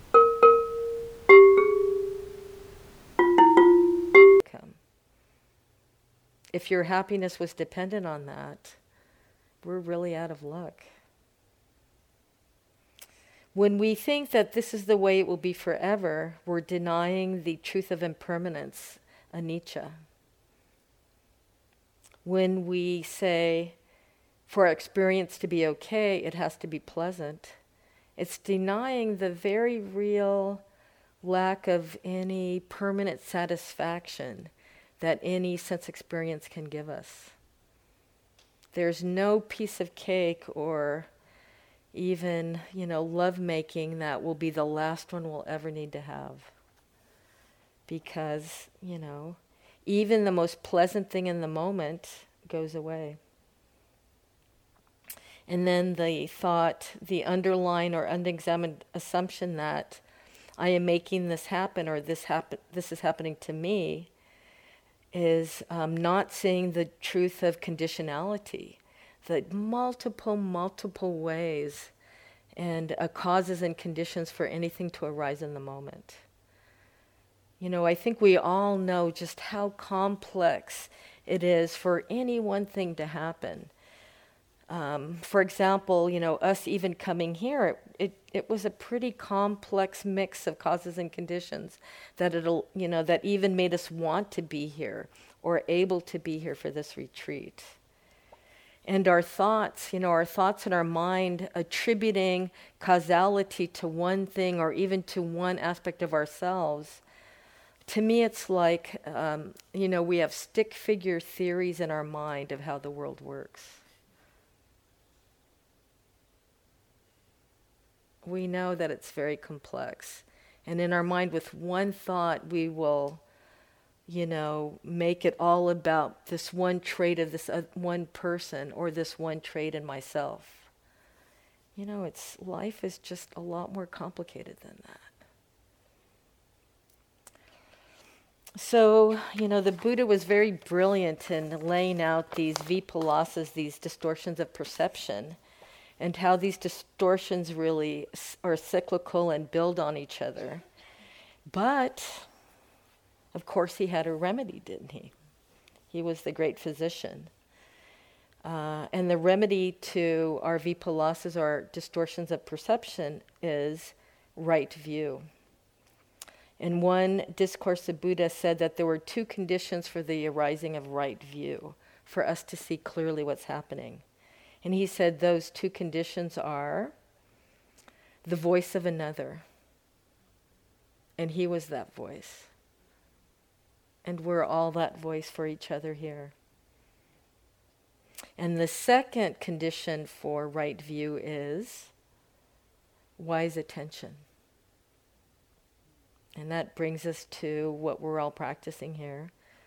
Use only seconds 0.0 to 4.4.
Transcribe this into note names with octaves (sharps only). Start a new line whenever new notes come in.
A#4
A#4
G4
G#4
F4
E4
F4
G4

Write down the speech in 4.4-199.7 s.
come if your happiness was dependent on that we're really out of luck when we think that this is the way it will be forever, we're denying the truth of impermanence, anicca. When we say, for our experience to be okay, it has to be pleasant, it's denying the very real lack of any permanent satisfaction that any sense experience can give us. There's no piece of cake or even, you know, lovemaking that will be the last one we'll ever need to have. Because, you know, even the most pleasant thing in the moment goes away. And then the thought, the underlying or unexamined assumption that I am making this happen or this happen, this is happening to me, is um, not seeing the truth of conditionality the multiple, multiple ways and uh, causes and conditions for anything to arise in the moment. You know, I think we all know just how complex it is for any one thing to happen. Um, for example, you know, us even coming here, it, it, it, was a pretty complex mix of causes and conditions that it'll, you know, that even made us want to be here or able to be here for this retreat and our thoughts, you know, our thoughts in our mind attributing causality to one thing or even to one aspect of ourselves. To me, it's like, um, you know, we have stick figure theories in our mind of how the world works. We know that it's very complex. And in our mind, with one thought, we will you know, make it all about this one trait of this uh, one person or this one trait in myself. You know, it's life is just a lot more complicated than that. So, you know, the Buddha was very brilliant in laying out these vipallasas, these distortions of perception. And how these distortions really are cyclical and build on each other. But, of course, he had a remedy, didn't he? He was the great physician. Uh, and the remedy to our vipallasas or distortions of perception is right view. In one discourse, the Buddha said that there were two conditions for the arising of right view, for us to see clearly what's happening. And he said those two conditions are the voice of another. And he was that voice. And we're all that voice for each other here. And the second condition for right view is wise attention. And that brings us to what we're all practicing here